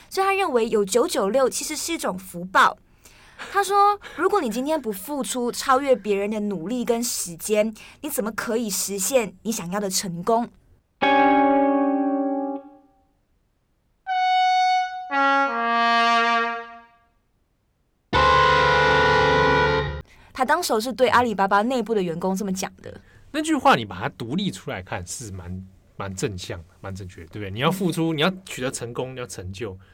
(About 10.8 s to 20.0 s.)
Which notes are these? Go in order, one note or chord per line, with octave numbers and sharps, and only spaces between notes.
C#4 D4 G4 C#5 G#5
F#5
C#4
A#3
D2 G#4 A4 B4 C5 A#6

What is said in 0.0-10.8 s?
所以他认为有九九六其实是一种福报。他说：“如果你今天不付出超越别人的努力跟时间，你怎么可以实现你想要的成功？”